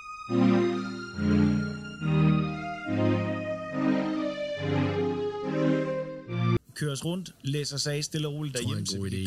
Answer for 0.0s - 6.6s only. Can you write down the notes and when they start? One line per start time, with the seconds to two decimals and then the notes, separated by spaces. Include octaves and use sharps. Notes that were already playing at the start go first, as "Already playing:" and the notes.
Already playing: D#6
0.27 A#2 G3 C4 F4
0.69 F6
1.11 F2 D3 G#3 F6
1.98 D#2 D#3 G3 D#6
2.40 F5
2.83 G#2 F3 C4 D#4 D#5
3.69 D3 G3 C4 D#4
4.12 D5
4.54 G2 D3 F3 C4 G#4
4.97 G#4
5.40 D#3 G3 C4 C5
6.26 A#2 F3 D6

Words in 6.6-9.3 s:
køres rundt, læse sig af stille og roligt Det er derhjemme, en så god idé.